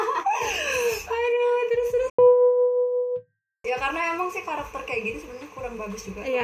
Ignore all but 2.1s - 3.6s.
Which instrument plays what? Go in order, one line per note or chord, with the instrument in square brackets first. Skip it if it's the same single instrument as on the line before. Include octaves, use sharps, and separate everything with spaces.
[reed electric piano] B4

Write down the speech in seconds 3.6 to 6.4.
ya karena emang sih karakter kayak gini sebenarnya kurang bagus juga Iya.